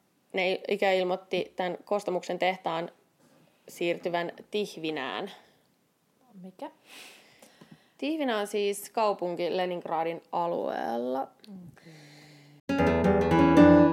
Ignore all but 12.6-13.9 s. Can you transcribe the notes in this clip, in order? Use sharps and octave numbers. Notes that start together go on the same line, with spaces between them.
C#4
E2
A3
E2 G3
A3
E3
C#4
F2 D4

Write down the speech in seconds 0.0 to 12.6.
ne ikä ilmoitti tämän koostamuksen tehtaan siirtyvän Tihvinään. Mikä? Tihvinä on siis kaupunki Leningradin alueella. Okay.